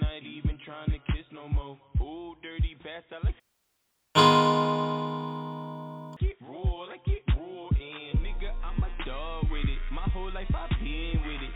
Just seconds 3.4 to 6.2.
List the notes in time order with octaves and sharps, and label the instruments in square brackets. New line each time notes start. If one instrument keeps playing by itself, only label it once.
[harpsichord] D#3 G#3 B3 F4 G#4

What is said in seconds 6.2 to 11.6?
it raw, like it